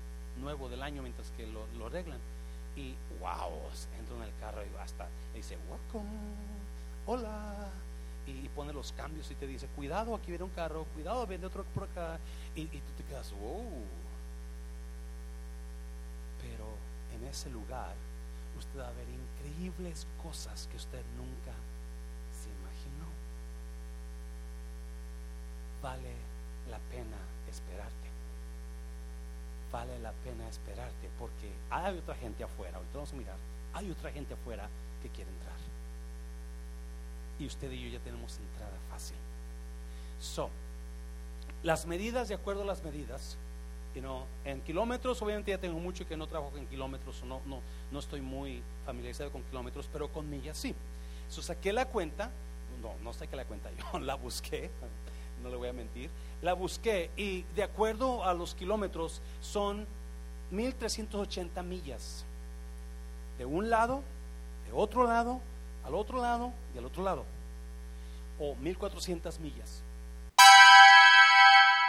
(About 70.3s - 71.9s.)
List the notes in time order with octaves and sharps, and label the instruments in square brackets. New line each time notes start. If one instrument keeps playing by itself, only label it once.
[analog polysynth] G5 B5 E6 G6 G#6 C#7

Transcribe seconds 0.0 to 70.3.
nuevo del año mientras que lo, lo arreglan y wow, entro en el carro y hasta dice, welcome, hola, y, pone los cambios y te dice, cuidado, aquí viene un carro, cuidado, viene otro por acá, y, tú te quedas, wow. Pero en ese lugar usted va a ver increíbles cosas que usted nunca se imaginó. Vale la pena esperarte vale la pena esperarte porque hay otra gente afuera, ahorita vamos a mirar, hay otra gente afuera que quiere entrar. Y usted y yo ya tenemos entrada fácil. So, las medidas, de acuerdo a las medidas, you know, en kilómetros, obviamente ya tengo mucho que no trabajo en kilómetros, no, no, no estoy muy familiarizado con kilómetros, pero con millas sí. So, saqué la cuenta, no, no saqué la cuenta, yo la busqué, no le voy a mentir, la busqué y de acuerdo a los kilómetros son 1380 millas. De un lado, de otro lado, al otro lado y al otro lado. O 1400 millas.